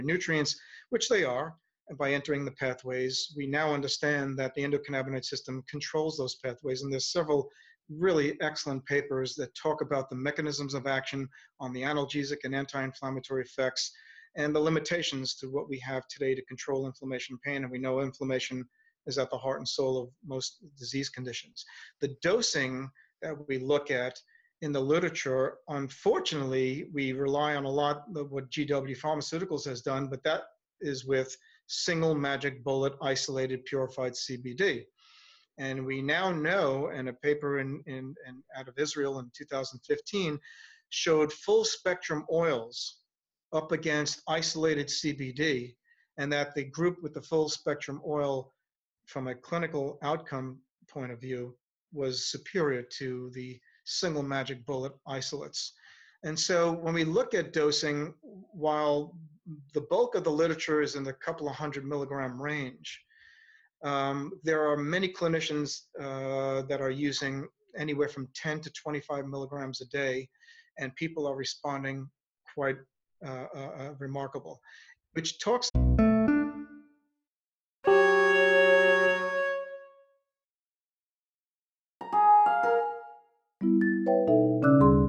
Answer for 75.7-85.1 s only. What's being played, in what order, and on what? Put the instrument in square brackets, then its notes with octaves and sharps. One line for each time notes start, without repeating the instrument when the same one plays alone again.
[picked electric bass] B1
A3
D4
[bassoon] F#3 [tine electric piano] G4 [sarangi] C#5
[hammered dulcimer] A#5
G#4
F5
A#4
[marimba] G3 B3 E4
A6
B4 C#5 E5 G5
B2 D#4 A4 E5
C#3 C#4 D5 D6 E6 F#6
D2 G3 G#4 C6